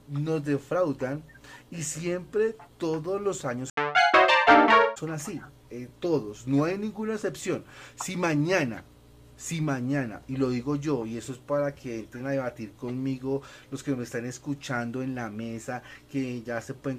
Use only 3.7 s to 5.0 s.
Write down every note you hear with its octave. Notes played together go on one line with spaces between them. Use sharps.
D3
F5 F#5 G#5 F#6 C7
E4 F#4 C5 C#5 D#5
C5 D5 A5 A#5
A#3 D4 D#4 G4 A4 F5
A3 A#4 C#5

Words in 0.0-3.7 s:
nos defraudan y siempre todos los años